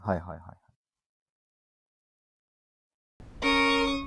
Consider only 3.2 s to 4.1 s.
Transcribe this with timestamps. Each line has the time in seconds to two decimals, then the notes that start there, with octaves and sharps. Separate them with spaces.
3.43 C#4 A#4 C#6 D#6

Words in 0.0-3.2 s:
はいはいはい。